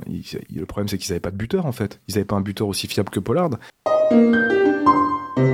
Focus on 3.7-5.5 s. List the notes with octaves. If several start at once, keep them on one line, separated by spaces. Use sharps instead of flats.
D#5
A#3
G6
G4
D4
C6
C3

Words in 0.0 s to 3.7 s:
le problème, c'est qu'ils avaient pas de buteur en fait. Ils avaient pas un buteur aussi fiable que Pollard.